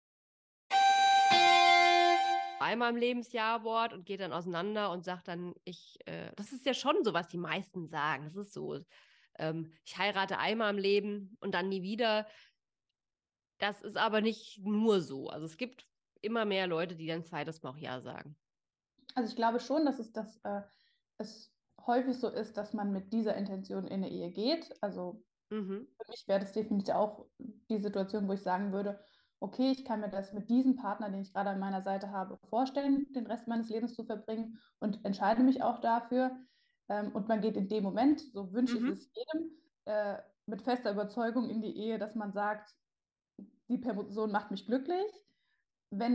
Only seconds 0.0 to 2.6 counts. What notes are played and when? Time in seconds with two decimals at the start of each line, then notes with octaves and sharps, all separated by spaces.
0.71 G5
1.32 F4